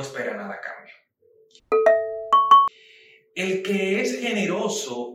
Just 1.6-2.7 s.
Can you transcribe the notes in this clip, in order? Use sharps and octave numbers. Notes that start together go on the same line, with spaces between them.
A4
E5
C#6
C#6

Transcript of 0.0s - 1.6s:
espera nada a cambio.